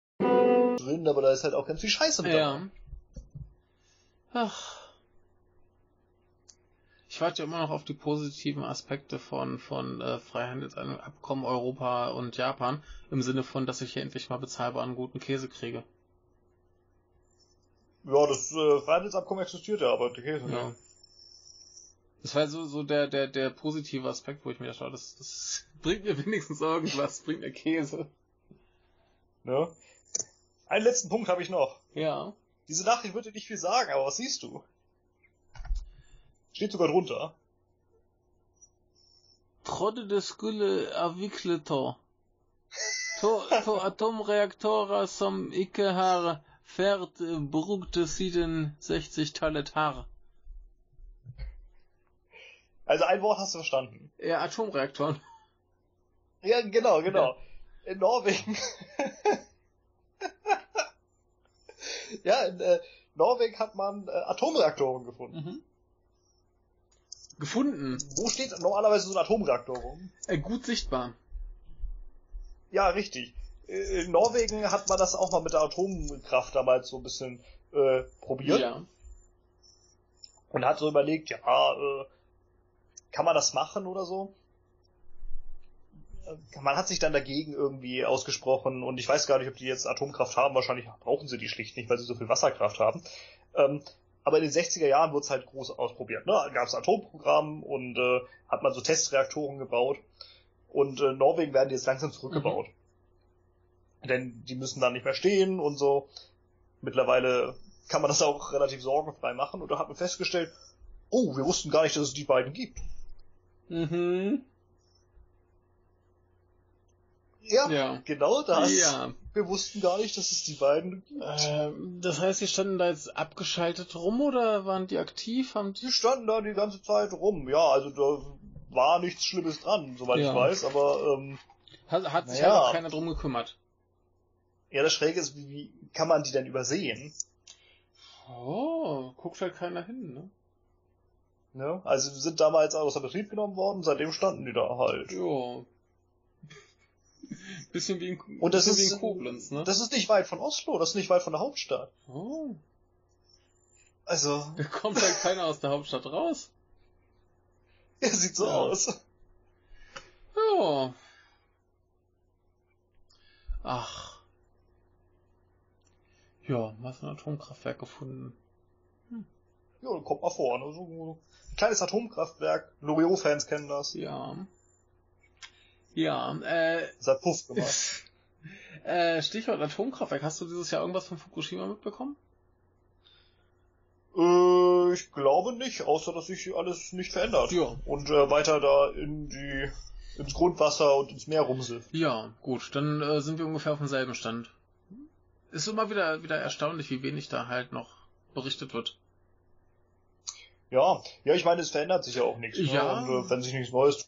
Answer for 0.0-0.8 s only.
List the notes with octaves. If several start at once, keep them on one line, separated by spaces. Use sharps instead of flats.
G3 B3 C4 F#4 A4